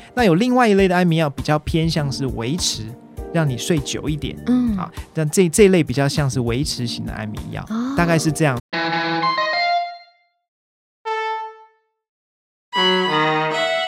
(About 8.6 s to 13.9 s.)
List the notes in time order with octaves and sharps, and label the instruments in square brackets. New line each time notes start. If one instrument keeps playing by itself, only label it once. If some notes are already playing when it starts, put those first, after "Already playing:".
[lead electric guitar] E3
E3
C6
D#5
F5
[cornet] A4
[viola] F#3 B5
D#3
E5 F#5